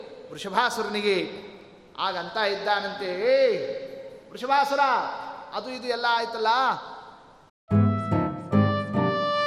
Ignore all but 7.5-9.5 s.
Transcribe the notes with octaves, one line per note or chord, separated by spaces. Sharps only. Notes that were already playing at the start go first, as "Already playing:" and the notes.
G#2 E3 G#3 B3 E5
E2 C#3 F3 A#3 D#4
G#2 D#3 G#3 C4 D5
C3 D#3 F#3 A#3 D4 D5